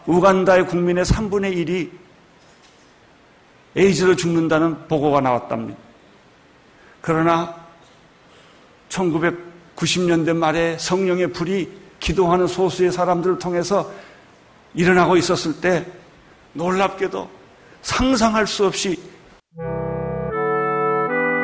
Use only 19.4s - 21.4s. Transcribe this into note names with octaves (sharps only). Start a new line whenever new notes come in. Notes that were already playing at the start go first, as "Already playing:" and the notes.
C2 C3 E3
D3 F#3 B3 E4 A4
E3 B3 D4 G4 B4